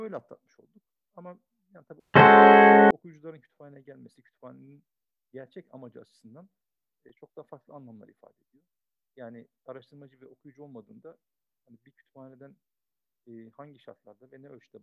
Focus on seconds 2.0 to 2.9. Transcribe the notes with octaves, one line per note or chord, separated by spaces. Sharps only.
G#3 C#4 F#4 A4 C5